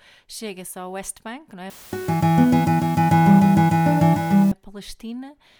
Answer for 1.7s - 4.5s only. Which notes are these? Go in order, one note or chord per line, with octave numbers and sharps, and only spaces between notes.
F#4
E3
E3
B3
E3
E3
E3
E3
E3
G3
E3
E3
E3
D4
E3
E3
G3